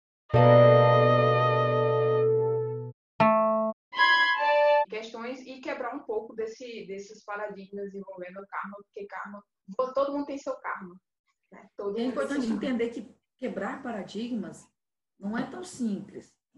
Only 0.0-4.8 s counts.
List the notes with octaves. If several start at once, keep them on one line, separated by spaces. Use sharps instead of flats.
B2 G3 A#3 D4 A4 B4 D#5
A3
B5 C6 G#6
D5 A5